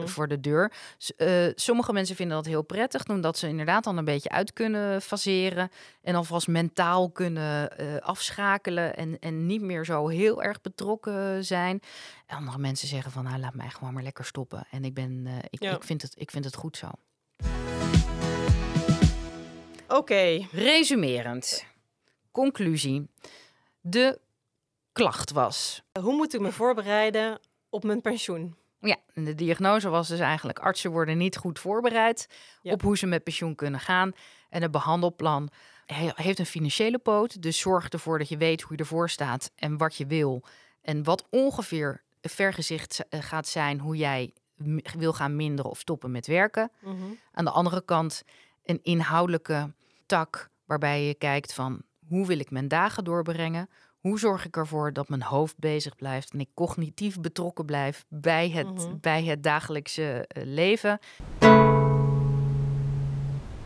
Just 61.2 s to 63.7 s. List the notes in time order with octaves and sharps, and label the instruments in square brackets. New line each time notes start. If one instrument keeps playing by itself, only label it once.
[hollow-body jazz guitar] C#3 A3 B4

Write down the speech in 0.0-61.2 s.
de, voor de deur. Eh, sommige mensen vinden dat heel prettig, omdat ze inderdaad dan een beetje uit kunnen faseren. En alvast mentaal kunnen eh, afschakelen en, en niet meer zo heel erg betrokken zijn. En andere mensen zeggen van, nou laat mij gewoon maar lekker stoppen. En ik, ben, eh, ik, Ja. ik, vind, het, ik vind het goed zo. Oké, Resumerend. Conclusie. De klacht was. hoe moet ik me voorbereiden op mijn pensioen? Ja, en de diagnose was dus eigenlijk: artsen worden niet goed voorbereid Ja. op hoe ze met pensioen kunnen gaan. En het behandelplan he- heeft een financiële poot. Dus zorg ervoor dat je weet hoe je ervoor staat en wat je wil. En wat ongeveer vergezicht eh, gaat zijn hoe jij wil gaan minderen of stoppen met werken. Mhm. Aan de andere kant een inhoudelijke tak waarbij je kijkt van hoe wil ik mijn dagen doorbrengen? Hoe zorg ik ervoor dat mijn hoofd bezig blijft en ik cognitief betrokken blijf bij het, Mhm. bij het dagelijkse eh, leven?